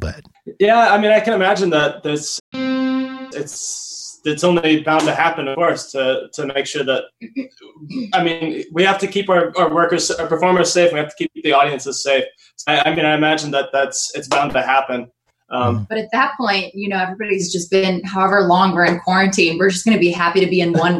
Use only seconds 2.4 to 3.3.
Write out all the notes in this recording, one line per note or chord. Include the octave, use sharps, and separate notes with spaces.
C4